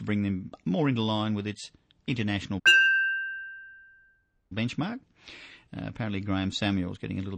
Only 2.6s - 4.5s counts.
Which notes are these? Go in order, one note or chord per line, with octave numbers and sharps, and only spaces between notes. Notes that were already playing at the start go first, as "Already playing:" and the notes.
G6 E7 F7